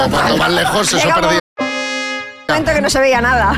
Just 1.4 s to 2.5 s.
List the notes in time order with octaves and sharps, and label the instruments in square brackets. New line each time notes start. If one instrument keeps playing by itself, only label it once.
[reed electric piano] C4 C5 D5 [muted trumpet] G#4